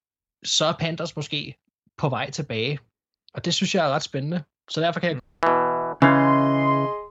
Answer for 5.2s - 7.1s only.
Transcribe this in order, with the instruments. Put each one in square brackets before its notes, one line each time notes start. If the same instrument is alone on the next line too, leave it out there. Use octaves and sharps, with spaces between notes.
[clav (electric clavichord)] B2 E3
[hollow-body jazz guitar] C#3 [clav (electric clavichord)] E3 F5 [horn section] G#4 D#5 C6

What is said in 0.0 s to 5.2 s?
så er Panthers måske på vej tilbage. Og det synes jeg er ret spændende. Så derfor kan jeg Mm.